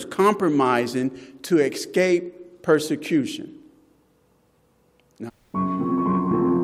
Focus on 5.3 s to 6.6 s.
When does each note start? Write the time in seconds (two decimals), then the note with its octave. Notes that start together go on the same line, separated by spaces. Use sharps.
5.54 F#2 C#6
5.79 F3 C4
5.98 C#6
6.06 F#2 C6
6.31 F3 C4